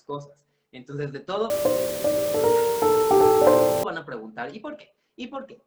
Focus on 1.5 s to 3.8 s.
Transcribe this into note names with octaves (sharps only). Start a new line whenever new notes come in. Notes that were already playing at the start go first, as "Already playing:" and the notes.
Already playing: D5
C5
D5
A4
A#4
A4
G4
A4
D5
C5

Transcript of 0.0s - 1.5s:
cosas. Entonces, de todo